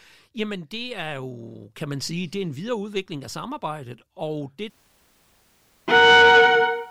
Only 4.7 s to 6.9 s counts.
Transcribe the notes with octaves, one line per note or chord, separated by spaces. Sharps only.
A#4 F#5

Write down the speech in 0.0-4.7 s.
Jamen det er jo, kan man sige, det er en videreudvikling af samarbejdet, og det